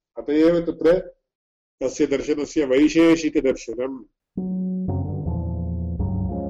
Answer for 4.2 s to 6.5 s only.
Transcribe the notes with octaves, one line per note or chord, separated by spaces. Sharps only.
F#3
F#2 C#3 F#3 C4
G2 D3
E2 A#2 E3 F3
C#2 G2 C#3 F#3
F3 G#3 B3 C#4